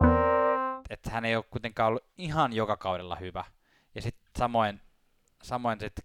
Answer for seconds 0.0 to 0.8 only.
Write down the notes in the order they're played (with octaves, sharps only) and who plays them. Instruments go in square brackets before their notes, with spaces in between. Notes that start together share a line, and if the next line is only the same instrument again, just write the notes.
[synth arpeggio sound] E2 B3 [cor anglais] C4 [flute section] A#4 D5